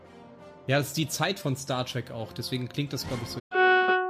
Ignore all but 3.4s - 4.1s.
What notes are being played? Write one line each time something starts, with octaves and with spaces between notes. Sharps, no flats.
F#4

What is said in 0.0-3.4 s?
Ja, das ist die Zeit von Star Trek auch, deswegen klingt das, glaube ich, so